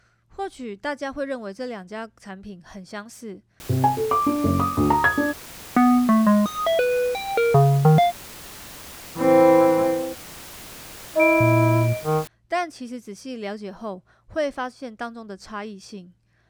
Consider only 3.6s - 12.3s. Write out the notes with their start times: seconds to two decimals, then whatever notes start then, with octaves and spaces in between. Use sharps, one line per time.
3.69 C3
3.84 G#5
3.97 A4
4.11 D6
4.26 D4
4.44 F#1
4.60 D#6
4.77 D2
4.90 A#5
5.04 G#6
5.17 D4
5.76 B3
6.09 A3
6.27 G#3
6.46 D#6
6.66 E5
6.79 B4
7.15 G5
7.37 A#4
7.54 C#3
7.85 D#3
7.98 F5
9.17 E3 C4
11.16 E4 D#5 D7
11.40 A#2
12.05 D#3